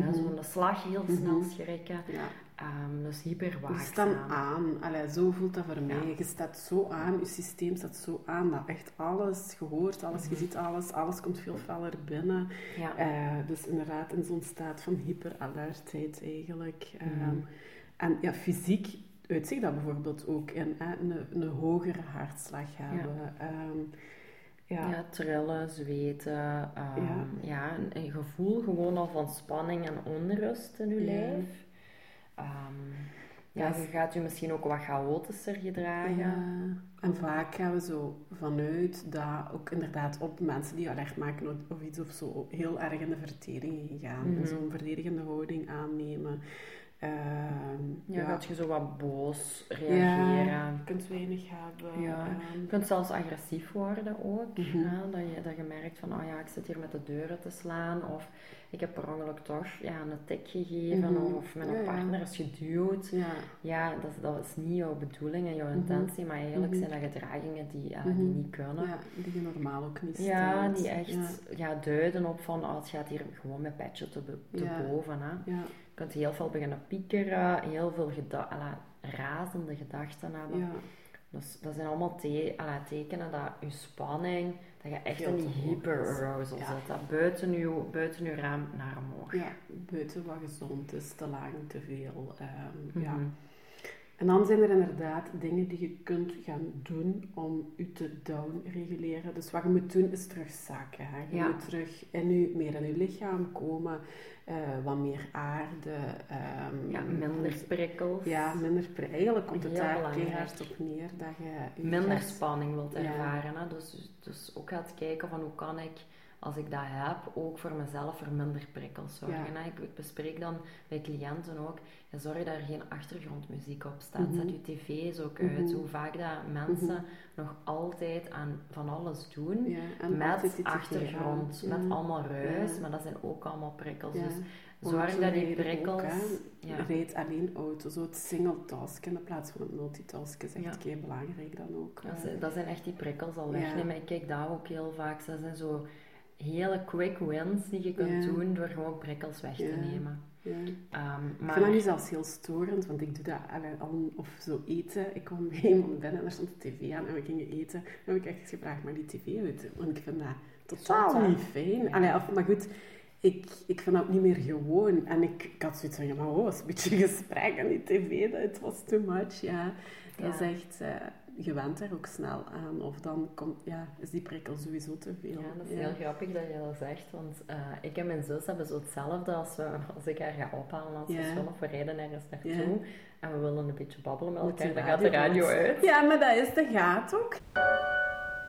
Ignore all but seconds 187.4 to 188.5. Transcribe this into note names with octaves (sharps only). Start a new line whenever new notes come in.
C#5 D5 F#5 F#6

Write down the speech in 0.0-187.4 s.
Mhm. Zo van de slag heel Mhm. snel schrikken. ja. Ehm, dus hyper Je staat aan. Allee, zo voelt dat voor mij. Ja. Je staat zo aan, je systeem staat zo aan dat echt alles, je hoort alles, je ziet alles, alles komt veel feller binnen. Ja. Eh, dus inderdaad in zo'n staat van hyperalertheid eigenlijk. Mhm. En ja, fysiek uitzicht dat bijvoorbeeld ook in hè, een, een hogere hartslag hebben. Ehm, ja. Ja, trillen, zweten. ehm, Ja. ja. een, een gevoel gewoon al van spanning en onrust in je Ja. lijf. Ehm, ja, Ja, je gaat je misschien ook wat chaotischer gedragen. Ja, en vaak gaan we zo vanuit dat ook inderdaad op mensen die alert maken of- iets of zo heel erg in de verdediging gaan. En zo'n verdedigende houding aannemen. Ehm, Ja, gaat je zo wat boos Ja, reageren. je kunt weinig hebben. Ja. ehm, Je kunt zelfs agressief worden ook. Hè, dat, je, dat je merkt van, oh ja, ik zit hier met de deuren te slaan. Of ik heb per ongeluk toch ja, een tik gegeven. Mhm. Of mijn Ja, ja. partner is geduwd. ja. Ja, dat, dat is niet jouw bedoeling en jouw Mhm. intentie. Maar eigenlijk Mhm. zijn dat gedragingen die, die niet kunnen. ja, die je normaal ook niet Ja, stelt. die echt ja. duiden op van, oh, het gaat hier gewoon met petje te, te boven. Hè. Ja, Je kunt heel veel beginnen piekeren, heel veel geda razende gedachten hebben. Dus dat zijn allemaal te alla, tekenen dat je spanning, dat je echt in die hyperarousal Ja. zit. Dat buiten je, buiten je raam naar omhoog. ja, buiten wat gezond is, te lang, te veel. ehm, ja. En dan zijn er inderdaad dingen die je kunt gaan doen om je te down-reguleren. Dus wat je moet doen is terugzakken. Hè. Je Ja. moet terug in je, meer in je lichaam komen, eh, wat meer aarde. ehm, Ja, minder prikkels. Ja, minder pri- Eigenlijk komt het Heel daar keihard op neer dat je... je minder gaat- spanning wilt Ja. ervaren. Hè? Dus, dus ook gaat kijken van hoe kan ik, als ik dat heb, ook voor mezelf voor minder prikkels zorgen. Ja. Ik, ik bespreek dan bij cliënten ook, ja, zorg dat er geen achtergrondmuziek op staat. Mhm. Zet je tv's ook uit. Mhm. Hoe vaak dat mensen nog altijd aan van alles doen. Ja, Met achtergrond, tv met allemaal ruis, maar dat zijn ook allemaal prikkels. Dus zorg dat die prikkels... Ook. Rijd alleen auto, zo het single task in plaats van het multitasken is echt kei belangrijk dan ook. Dat zijn, dat zijn echt die prikkels al wegnemen. Ik kijk daar ook heel vaak. Dat zijn zo hele quick wins die je kunt Ja. doen door gewoon prikkels weg te nemen. Ja. Ehm, Ik maar vind dat nu zelfs heel storend, want ik doe dat al, of zo eten. Ik kwam bij iemand binnen en er stond de tv aan en we gingen eten. Dan heb ik echt gevraagd, maar die tv uit? Want ik vind dat totaal niet fijn. Allee, of, maar goed, ik, ik vind dat ook niet meer gewoon. En ik, ik had zoiets van, ja, maar oh, was een beetje gesprek en die tv, dat het was too much. Ja, dat Ja. is echt... eh, je went er ook snel aan. Of dan komt, ja, is die prikkel sowieso te veel. Ja, dat is heel grappig dat je dat zegt, want eh, ik en mijn zus hebben zo hetzelfde als, we, als ik haar ga ophalen Ja. station of we rijden ergens naartoe en we willen een beetje babbelen met elkaar, dan gaat de radio uit. uit. Ja, maar dat is de gaat ook